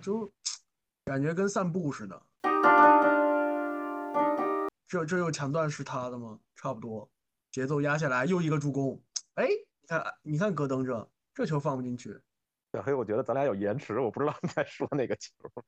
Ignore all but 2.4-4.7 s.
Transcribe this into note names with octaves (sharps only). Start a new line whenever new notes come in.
D#4 G4
D4 F4
D4
D#4
D4
D4 D#4
D#4 G4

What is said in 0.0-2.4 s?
就感觉跟散步似的。